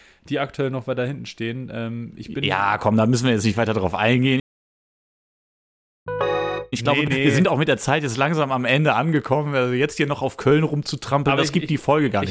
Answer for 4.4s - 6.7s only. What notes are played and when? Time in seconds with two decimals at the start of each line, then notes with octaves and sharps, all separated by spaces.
6.06 G#1 B4
6.21 E3 F#4 G#4 C#5 D#6